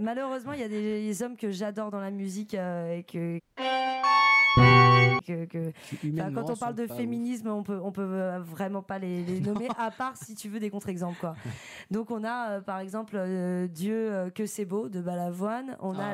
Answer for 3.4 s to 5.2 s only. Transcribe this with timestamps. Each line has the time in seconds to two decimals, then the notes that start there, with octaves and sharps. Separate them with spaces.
3.58 C4 G5
4.03 A5 A#5 C#6
4.57 B2 B3 F#4 G4